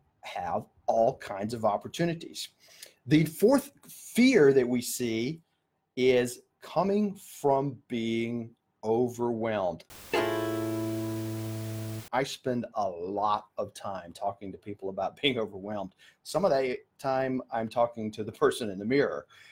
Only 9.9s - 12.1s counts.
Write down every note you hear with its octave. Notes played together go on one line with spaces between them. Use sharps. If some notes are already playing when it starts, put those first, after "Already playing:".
A2 E4 F4 G#4 A4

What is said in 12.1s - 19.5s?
I spend a lot of time talking to people about being overwhelmed. Some of that time I'm talking to the person in the mirror,